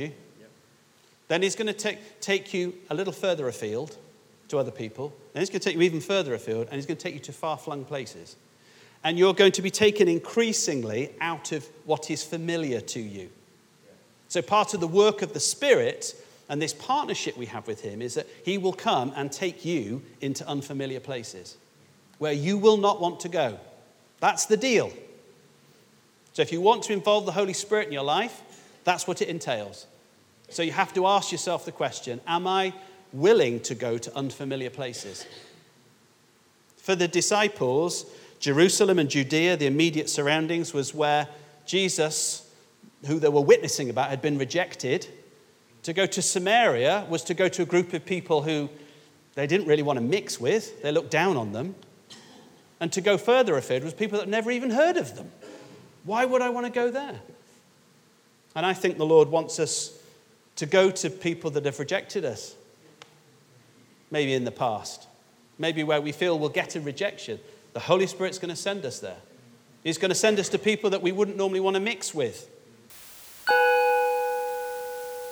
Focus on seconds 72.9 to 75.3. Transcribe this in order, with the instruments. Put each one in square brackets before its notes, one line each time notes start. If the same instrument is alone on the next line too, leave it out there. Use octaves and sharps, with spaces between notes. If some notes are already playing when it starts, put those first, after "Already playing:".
[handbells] B4 G#5 F#6